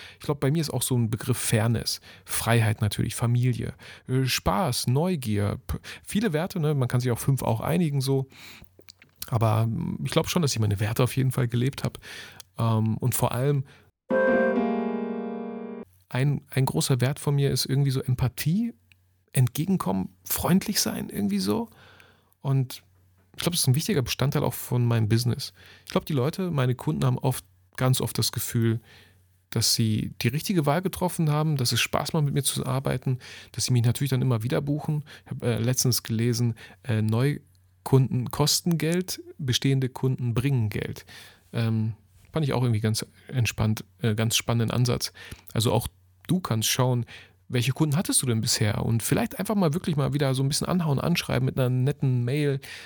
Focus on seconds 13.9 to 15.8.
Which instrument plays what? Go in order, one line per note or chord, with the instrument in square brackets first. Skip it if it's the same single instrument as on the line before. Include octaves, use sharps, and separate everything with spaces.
[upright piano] G3 A3 [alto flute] C5
[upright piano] A#3
G3 A3
G#3 A#3